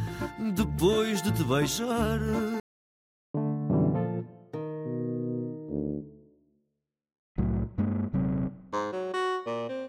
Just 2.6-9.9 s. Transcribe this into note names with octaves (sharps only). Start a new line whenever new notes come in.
D3 A3
F#2 B2 D3 E3 G3
A#2 F3 F4 A4
D#3
B2
D2
C2 A2 F#3 A3
G2 G#3 A#3
D#1 C3 F#3 C4
G#2
F#3
F#4
A#2
C4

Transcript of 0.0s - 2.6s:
Depois de te beijar